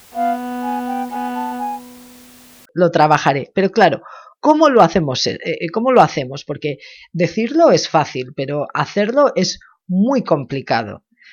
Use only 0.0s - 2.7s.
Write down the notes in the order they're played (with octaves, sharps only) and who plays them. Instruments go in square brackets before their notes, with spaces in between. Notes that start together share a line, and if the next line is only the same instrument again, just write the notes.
[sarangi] B3 [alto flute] F5
[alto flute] G#5
G5
[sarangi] B3 [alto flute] G#5
[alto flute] A5
G#5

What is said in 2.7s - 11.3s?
Lo trabajaré. Pero claro, ¿cómo lo hacemos? Eh, eh, ¿Cómo lo hacemos? Porque decirlo es fácil, pero hacerlo es muy complicado.